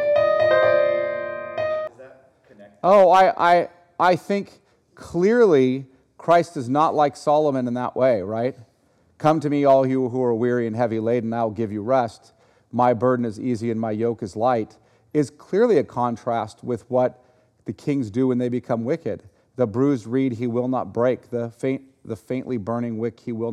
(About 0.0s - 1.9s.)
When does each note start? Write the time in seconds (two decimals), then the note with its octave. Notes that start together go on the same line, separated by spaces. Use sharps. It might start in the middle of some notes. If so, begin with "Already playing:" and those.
Already playing: D5
0.16 D#5
0.40 D#5
0.51 C5
0.63 D5
1.58 D#5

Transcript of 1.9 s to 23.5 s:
Is that connected? Oh, I, I, I think clearly Christ is not like Solomon in that way, right? Come to me, all you who are weary and heavy laden, I will give you rest. My burden is easy and my yoke is light, is clearly a contrast with what the kings do when they become wicked. The bruised reed he will not break, the, faint, the faintly burning wick he will